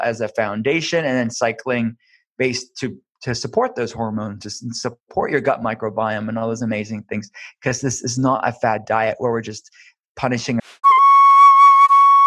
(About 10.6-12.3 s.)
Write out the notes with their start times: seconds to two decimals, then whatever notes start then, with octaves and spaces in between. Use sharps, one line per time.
10.84 C#6
10.92 C6
10.99 C#6
11.89 C#6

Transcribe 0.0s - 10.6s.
as a foundation and then cycling based to to support those hormones, to support your gut microbiome and all those amazing things. Because this is not a fad diet where we're just punishing